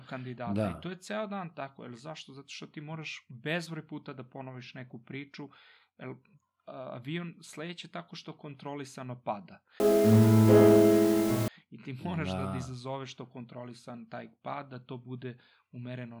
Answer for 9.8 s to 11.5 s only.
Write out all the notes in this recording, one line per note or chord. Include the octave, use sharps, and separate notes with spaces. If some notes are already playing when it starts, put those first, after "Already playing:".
Already playing: G#3 C4 E4 G#4
A2
G#2
A2
G#3 C4 E4 G#4
B2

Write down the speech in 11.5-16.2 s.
I ti moraš da, Da. izazoveš to kontrolisan taj pad, da to bude umereno